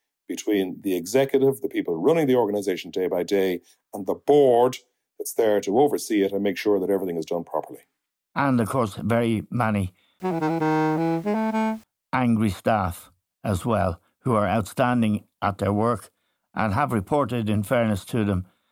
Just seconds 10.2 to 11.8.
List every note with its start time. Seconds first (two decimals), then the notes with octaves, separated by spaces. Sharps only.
10.23 F#3
10.32 E3
10.41 D#3
10.49 E3
10.60 D#3
10.97 E3
11.25 G#3
11.35 A3
11.52 A3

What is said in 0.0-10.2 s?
between the executive, the people running the organization day by day, and the board that's there to oversee it and make sure that everything is done properly. And of course, very many